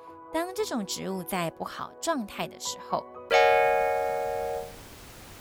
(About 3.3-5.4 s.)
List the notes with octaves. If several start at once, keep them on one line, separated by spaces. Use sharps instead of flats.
A#4 C#5 D#5 F#5 G#5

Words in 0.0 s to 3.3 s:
当这种植物在不好状态的时候，